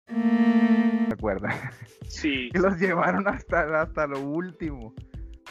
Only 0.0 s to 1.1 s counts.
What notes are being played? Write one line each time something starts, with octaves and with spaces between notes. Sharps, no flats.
A3 A#3